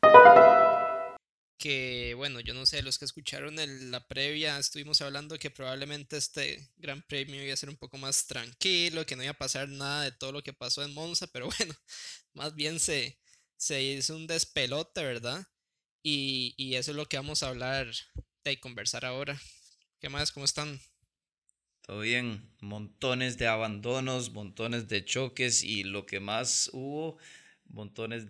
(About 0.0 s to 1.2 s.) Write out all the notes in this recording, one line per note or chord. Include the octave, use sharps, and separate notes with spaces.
D#5
B4
F5
E5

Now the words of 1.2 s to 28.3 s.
Que bueno, yo no sé, los que escucharon en la previa estuvimos hablando que probablemente este gran premio iba a ser un poco más tranquilo, que no iba a pasar nada de todo lo que pasó en Monza, pero bueno, más bien se, se hizo un despelote, ¿verdad? Y, y eso es lo que vamos a hablar y conversar ahora. ¿Qué más? ¿Cómo están? Todo bien, montones de abandonos, montones de choques y lo que más hubo, montones